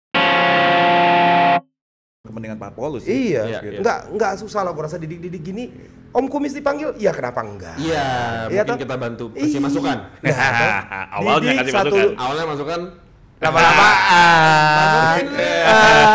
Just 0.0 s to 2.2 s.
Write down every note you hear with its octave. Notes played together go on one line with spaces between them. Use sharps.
F3 C#4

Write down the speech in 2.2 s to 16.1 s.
kepentingan parpol lu sih. Iya, Iya, iya. nggak nggak susah lah gua rasa didik-didik gini. Om Kumis dipanggil, ya kenapa enggak? Iya, Iya mungkin toh? kita bantu kasih Ih. masukan. Nah, Awalnya kasih satu- masukan. Awalnya masukan Lama-lama, ah,